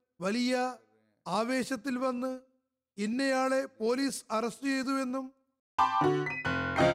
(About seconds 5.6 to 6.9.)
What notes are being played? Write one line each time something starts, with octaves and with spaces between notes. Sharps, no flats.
G5 A5 B5 C6 D6
D3 F#4
B6 D#7
F1 F#6
C#2 F3 D#5 G5 C7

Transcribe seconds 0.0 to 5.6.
വലിയ ആവേശത്തിൽ വന്ന് ഇന്നയാളെ പോലീസ് അറസ്റ്റ് ചെയ്തുവെന്നും